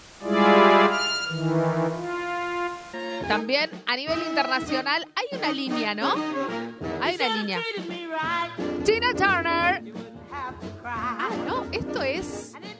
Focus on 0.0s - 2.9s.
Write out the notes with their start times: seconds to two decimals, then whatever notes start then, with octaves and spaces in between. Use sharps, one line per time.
0.23 G3 G#3 E4 F4 G#4 D5
0.90 F6
1.26 D#3 E3
1.93 F4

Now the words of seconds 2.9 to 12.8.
también a nivel internacional. Hay una línea, ¿no? Hay una línea. Tina Turner. Ah, no, esto es.